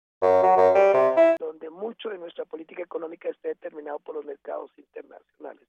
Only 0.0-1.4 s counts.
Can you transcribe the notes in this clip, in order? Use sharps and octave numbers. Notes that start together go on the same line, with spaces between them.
F#2
F#3
F#2
G3
C3
E4